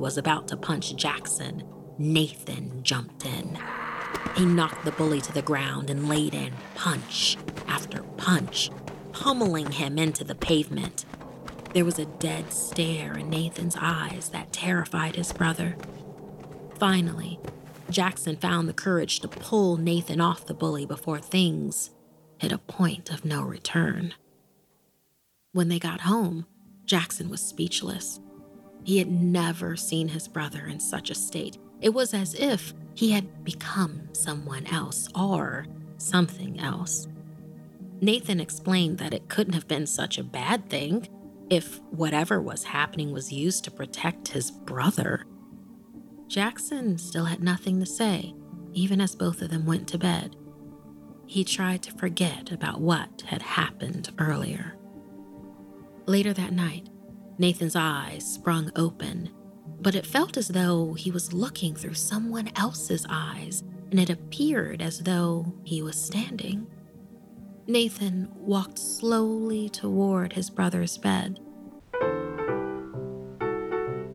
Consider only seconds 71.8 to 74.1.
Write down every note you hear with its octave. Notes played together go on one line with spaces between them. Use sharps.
B4
E2 D3 A4 C5
A4
C2 G4 B4
C3 G3
C2 F#4 A4
F#4 A4
C3 G3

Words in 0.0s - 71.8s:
was about to punch Jackson, Nathan jumped in. He knocked the bully to the ground and laid in punch punch, pummeling him into the pavement. There was a dead stare in Nathan's eyes that terrified his brother. Finally, Jackson found the courage to pull Nathan off the bully before things hit a point of no return. When they got home, Jackson was speechless. He had never seen his brother in such a state. It was as if he had become someone else or something else. Nathan explained that it couldn't have been such a bad thing if whatever was happening was used to protect his brother. Jackson still had nothing to say, even as both of them went to bed. He tried to forget about what had happened earlier. Later that night, Nathan's eyes sprung open but it felt as though he was looking through someone else's eyes, and it appeared as though he was standing. Nathan walked slowly toward his brother's bed.